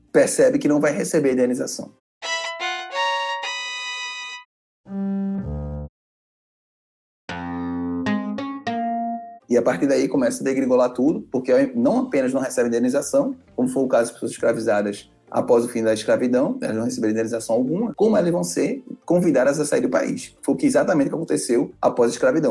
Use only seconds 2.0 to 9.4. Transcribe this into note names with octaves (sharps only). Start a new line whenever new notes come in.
E5 B5
F4 F#5
C#5 A#5
B5 D#6
G3
D2
F2
G#3
C#4
A#3